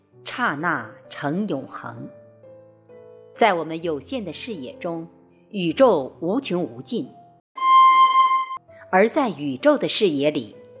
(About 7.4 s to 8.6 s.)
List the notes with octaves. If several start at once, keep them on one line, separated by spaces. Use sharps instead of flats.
C6